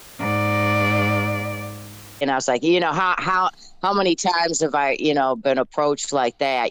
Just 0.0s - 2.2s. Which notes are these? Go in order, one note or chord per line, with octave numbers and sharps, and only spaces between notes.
G#2 D5